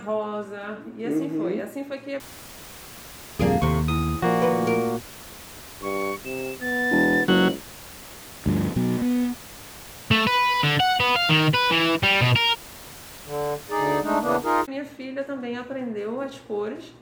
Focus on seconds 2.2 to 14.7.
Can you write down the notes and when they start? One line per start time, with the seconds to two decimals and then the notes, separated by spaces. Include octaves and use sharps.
3.39 D1 F2 G3 A#3 D4 G#4
3.62 D#2 A2 C3 C#6
3.88 E2 D#6
4.22 A#2 F3 A#3 F#4
4.42 D2 D#3 B4
4.67 A#4
5.82 G2 C#6
6.25 C3 E7
6.61 B3 A6
6.91 E1
7.28 F#1 C#2 F#3 F#7
8.46 D2 G2 F3
8.76 B2 F#3
9.01 B3
10.11 A3
10.27 B4
10.63 D3
10.80 F#5
11.00 B3
11.16 F5
11.29 D#3
11.54 B4
11.71 E3
12.03 G3
12.21 B2
12.36 A#4
13.25 D3
13.70 D2 D#4 G#4 D5
14.03 G#3 A3 D4 D#4
14.21 C#3 E3 A#3 B3 D4
14.44 D#4 F4 G#4 A#4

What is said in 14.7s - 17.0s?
minha filha também aprendeu as cores,